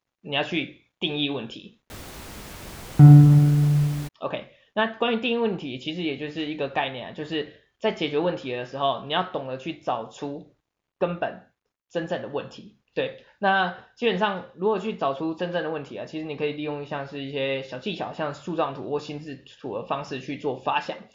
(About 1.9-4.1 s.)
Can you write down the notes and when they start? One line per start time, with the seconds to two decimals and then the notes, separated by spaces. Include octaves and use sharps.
2.99 D3